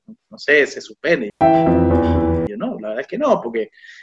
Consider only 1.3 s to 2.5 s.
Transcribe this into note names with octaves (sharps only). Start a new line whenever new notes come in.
E3 E5 G5
F2
E2
E3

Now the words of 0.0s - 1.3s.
no sé, se suspende.